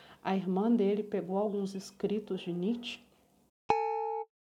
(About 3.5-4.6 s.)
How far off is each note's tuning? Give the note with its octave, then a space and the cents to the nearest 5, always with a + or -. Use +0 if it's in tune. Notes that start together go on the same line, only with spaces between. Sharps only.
A4 +25 G#5 +0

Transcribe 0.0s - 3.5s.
A irmã dele pegou alguns escritos de Nietzsche